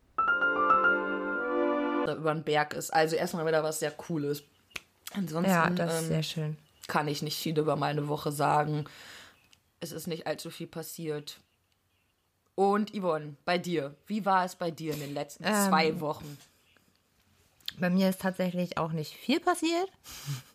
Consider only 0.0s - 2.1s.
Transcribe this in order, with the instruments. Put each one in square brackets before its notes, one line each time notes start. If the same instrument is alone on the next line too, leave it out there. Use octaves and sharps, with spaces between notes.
[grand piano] E6
[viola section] G3 D4 F4 A4 C5 [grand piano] F6
[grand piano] F6
D6
E6
F6
[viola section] B3 D4 F4 B4 D5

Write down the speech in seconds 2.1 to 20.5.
er über den Berg ist. Also erstmal wieder was sehr Cooles. Ansonsten Ja, das ist ähm, sehr schön. kann ich nicht viel über meine Woche sagen. Es ist nicht allzu viel passiert. Und Yvonne, bei dir, wie war es bei dir in den letzten Ähm, zwei Wochen? Bei mir ist tatsächlich auch nicht viel passiert.